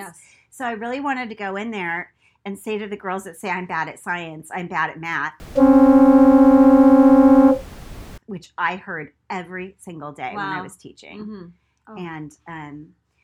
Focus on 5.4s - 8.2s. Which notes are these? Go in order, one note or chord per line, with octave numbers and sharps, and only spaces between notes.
C4 C#4